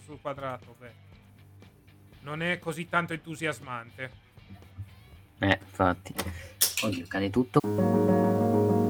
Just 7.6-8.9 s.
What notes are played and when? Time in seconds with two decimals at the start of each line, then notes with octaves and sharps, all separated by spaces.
7.64 G#2
7.78 F#3 A#3
7.93 G#2
8.08 F#3 A#3
8.23 G#2
8.38 F#3 A#3
8.53 G#2
8.68 F#3 A#3